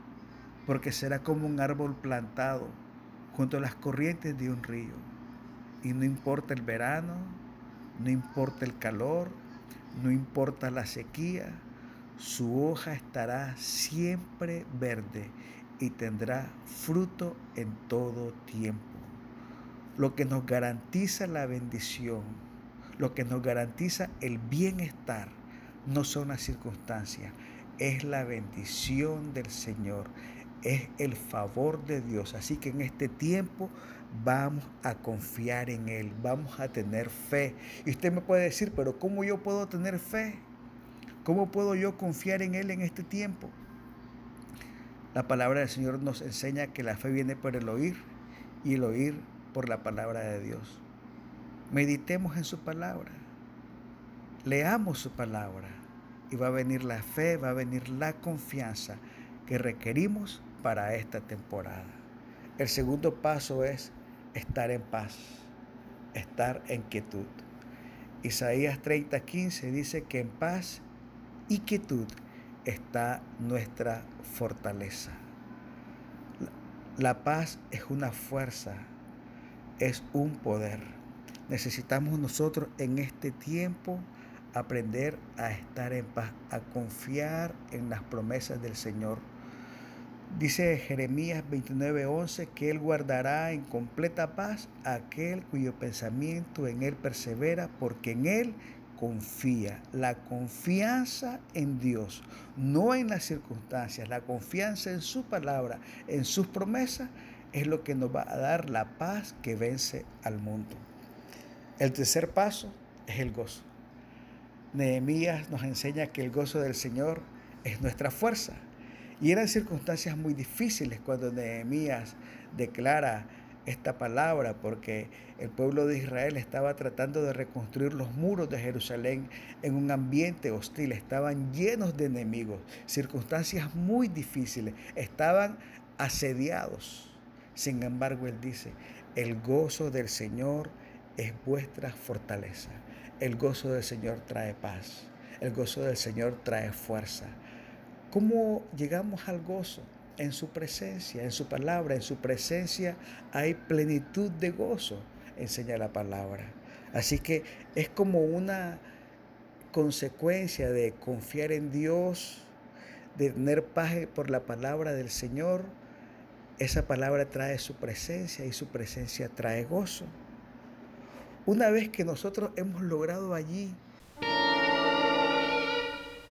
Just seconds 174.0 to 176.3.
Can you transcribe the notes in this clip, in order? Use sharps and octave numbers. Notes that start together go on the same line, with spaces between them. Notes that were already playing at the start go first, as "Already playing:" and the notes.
D2 E3 C#4 D4 A#4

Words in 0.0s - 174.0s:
porque será como un árbol plantado junto a las corrientes de un río. Y no importa el verano, no importa el calor, no importa la sequía, su hoja estará siempre verde y tendrá fruto en todo tiempo. Lo que nos garantiza la bendición lo que nos garantiza el bienestar no son las circunstancias, es la bendición del Señor, es el favor de Dios. Así que en este tiempo vamos a confiar en Él, vamos a tener fe. Y usted me puede decir, pero ¿cómo yo puedo tener fe? ¿Cómo puedo yo confiar en Él en este tiempo? La palabra del Señor nos enseña que la fe viene por el oír y el oír por la palabra de Dios. Meditemos en su palabra. Leamos su palabra y va a venir la fe, va a venir la confianza que requerimos para esta temporada. El segundo paso es estar en paz, estar en quietud. Isaías 30:15 dice que en paz y quietud está nuestra fortaleza. La paz es una fuerza, es un poder. Necesitamos nosotros en este tiempo aprender a estar en paz, a confiar en las promesas del Señor. Dice Jeremías 29:11 que Él guardará en completa paz aquel cuyo pensamiento en Él persevera, porque en Él confía. La confianza en Dios, no en las circunstancias, la confianza en su palabra, en sus promesas, es lo que nos va a dar la paz que vence al mundo. El tercer paso es el gozo. Nehemías nos enseña que el gozo del Señor es nuestra fuerza. Y eran circunstancias muy difíciles cuando Nehemías declara esta palabra porque el pueblo de Israel estaba tratando de reconstruir los muros de Jerusalén en un ambiente hostil, estaban llenos de enemigos, circunstancias muy difíciles, estaban asediados. Sin embargo, él dice, el gozo del Señor es vuestra fortaleza. El gozo del Señor trae paz. El gozo del Señor trae fuerza. ¿Cómo llegamos al gozo? En su presencia, en su palabra, en su presencia hay plenitud de gozo, enseña la palabra. Así que es como una consecuencia de confiar en Dios, de tener paz por la palabra del Señor. Esa palabra trae su presencia y su presencia trae gozo. Una vez que nosotros hemos logrado allí